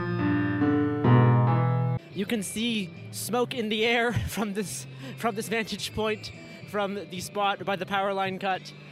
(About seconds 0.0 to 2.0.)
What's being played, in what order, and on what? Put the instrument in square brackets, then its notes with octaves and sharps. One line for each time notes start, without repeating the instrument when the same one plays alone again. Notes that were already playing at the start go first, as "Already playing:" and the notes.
Already playing: [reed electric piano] A#2 [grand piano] F3
[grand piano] G2
D3
[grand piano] G#2 [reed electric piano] B2
[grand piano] E3